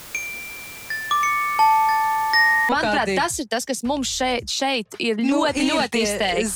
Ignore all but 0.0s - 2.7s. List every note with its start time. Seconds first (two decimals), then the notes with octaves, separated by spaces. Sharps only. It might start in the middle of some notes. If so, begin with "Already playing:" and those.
0.15 D7
0.90 A6
1.11 D6
1.23 C#7
1.59 A5
1.89 A6
2.33 A#6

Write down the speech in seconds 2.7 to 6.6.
Manuprāt, tas ir tas, kas mums šeit, šeit ir nu, ļoti, ir ļoti izteikts.